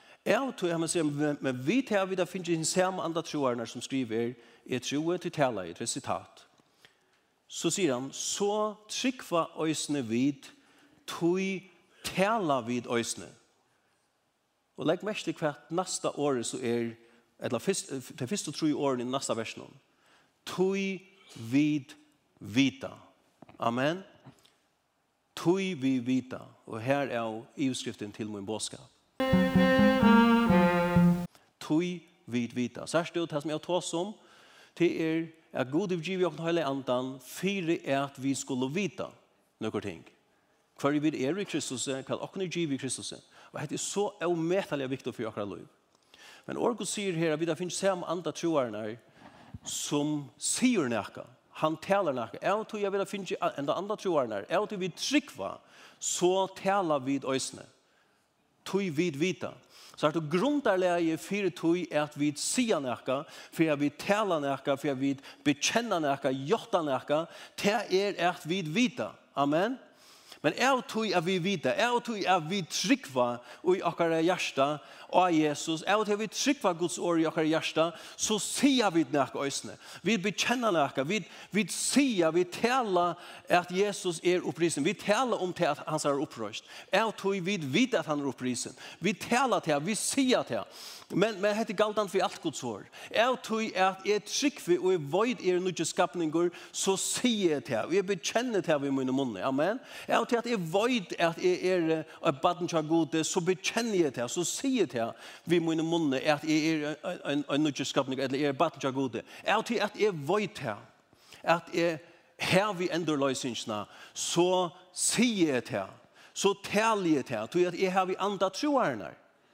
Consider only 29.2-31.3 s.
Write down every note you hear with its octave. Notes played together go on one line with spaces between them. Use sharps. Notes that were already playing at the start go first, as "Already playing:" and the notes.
Already playing: C4
F#3
F#3 C4
G#3
G#3 A#3
F3 F#3
F3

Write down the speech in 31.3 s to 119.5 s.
Tog vid vita. Særst det som jeg tar som, det er at god i givet og høylig andan, fire er at vi skulle vita. Vita noen ting. Hva vi er i Kristus, hva er er giv i Kristus. Og dette er så avmetelig viktig for åkker liv. Men Orgo sier her at vi da finnes samme andre troerne som sier noe. Han taler noe. Jeg tror jeg vil finne enda andre troerne. Jeg tror vi tryggva, så taler vi øsene. Tøy vid vita. Så at grundarleie fire tøy er at vi sier nekka, for vi taler nekka, for vi bekjenner nekka, gjøtter nekka, det er at vi vita. Amen. Men jeg tror at vi vita, jeg tror at vi tryggva i akkara hjärsta av Jesus, jeg tror at vi tryggva Guds år i akkara hjärsta, så sier vi nek òsne. Vi bekjenner nek, vi, vi sier, vi taler at Jesus er opprisen. Vi taler om til at han er opprøst. Jeg tror vi vet at han er opprisen. Vi taler til, vi sier til. Men men hetta galdan fyri alt Guds orð. Er tøy at er tryggvi og void er nú skapningur, so sé et her. Vi bekjenner her við munnum. Amen. Er til at jeg vet at jeg er et baden til gode, så bekjenner jeg til, så sier jeg til vi mine munne at jeg er en, en nødgjeskapning, eller jeg er baden til gode. Jeg til at jeg vet til at jeg her vi ender løsningsene, så sier jeg til, så taler jeg til, til at jeg har vi andre troerne.